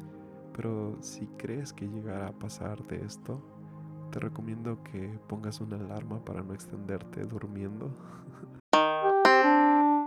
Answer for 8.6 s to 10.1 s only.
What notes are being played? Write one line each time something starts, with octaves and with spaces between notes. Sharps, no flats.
D#3
G4
C4
D4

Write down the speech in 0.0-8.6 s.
Pero si crees que llegará a pasar de esto, te recomiendo que pongas una alarma para no extenderte durmiendo.